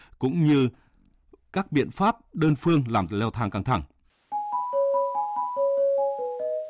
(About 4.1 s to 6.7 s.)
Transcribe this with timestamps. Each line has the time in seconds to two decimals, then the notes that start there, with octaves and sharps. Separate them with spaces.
4.32 G#5
4.52 B5
4.73 C#5
4.94 B5
5.15 G#5
5.36 B5
5.56 C#5
5.77 C#5
5.98 G#5
6.19 B4
6.39 D#5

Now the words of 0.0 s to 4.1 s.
cũng như các biện pháp đơn phương làm leo thang căng thẳng.